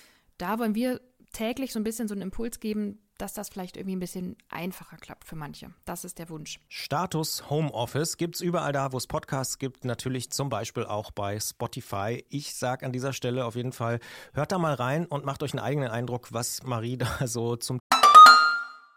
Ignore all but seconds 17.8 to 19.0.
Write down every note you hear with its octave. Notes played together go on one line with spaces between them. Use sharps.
E6
D6
D#6
F6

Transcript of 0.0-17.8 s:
da wollen wir täglich so ein bisschen so einen Impuls geben, dass das vielleicht irgendwie ein bisschen einfacher klappt für manche. Das ist der Wunsch. Status Homeoffice gibt es überall da, wo es Podcasts gibt, natürlich zum Beispiel auch bei Spotify. Ich sage an dieser Stelle auf jeden Fall, hört da mal rein und macht euch einen eigenen Eindruck, was Marie da so zum